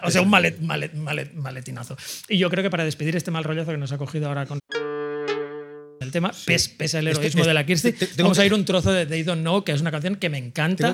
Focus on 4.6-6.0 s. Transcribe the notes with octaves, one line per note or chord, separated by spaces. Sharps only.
D3 A#4 G#6
G#4 A4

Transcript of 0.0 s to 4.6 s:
O sea, un malet, malet- malet- maletinazo. Y yo creo que para despedir este mal rollazo que nos ha cogido ahora con